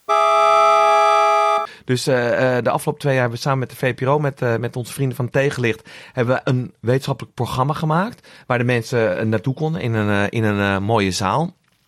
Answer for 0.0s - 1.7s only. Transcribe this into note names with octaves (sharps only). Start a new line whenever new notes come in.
G#4 E5 D6